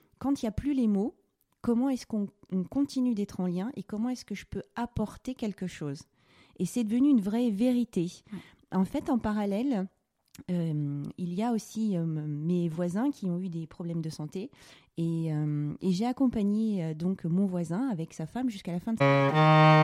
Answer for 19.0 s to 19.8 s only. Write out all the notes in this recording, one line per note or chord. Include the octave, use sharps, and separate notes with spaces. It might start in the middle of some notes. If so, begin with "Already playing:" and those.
Already playing: C#3
D#3